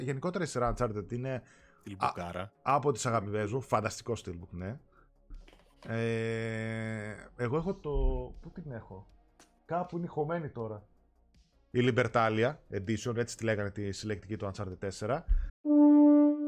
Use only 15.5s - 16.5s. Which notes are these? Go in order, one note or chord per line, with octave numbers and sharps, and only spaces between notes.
D4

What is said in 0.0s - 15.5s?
Γενικότερα η σειρά Uncharted είναι α, Από τις αγαπημένες μου. Φανταστικό steelbook ναι ε, εγώ έχω το. Πού την έχω, Κάπου είναι χωμένη τώρα. Η Libertalia Edition, έτσι τη λέγανε τη συλλεκτική του Uncharted 4.